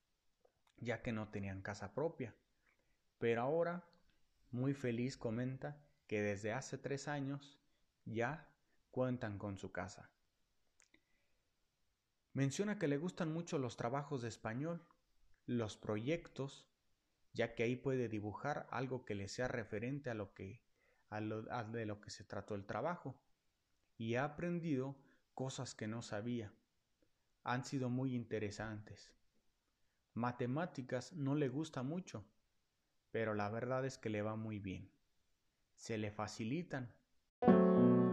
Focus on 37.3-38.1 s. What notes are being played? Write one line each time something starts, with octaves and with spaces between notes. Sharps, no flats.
B3
F#3 A3 C4
B2